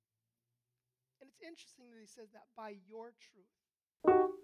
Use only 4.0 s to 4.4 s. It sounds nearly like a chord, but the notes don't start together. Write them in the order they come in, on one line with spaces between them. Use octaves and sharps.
D#4 F#4 G4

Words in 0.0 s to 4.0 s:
And it's interesting that he says that by your truth.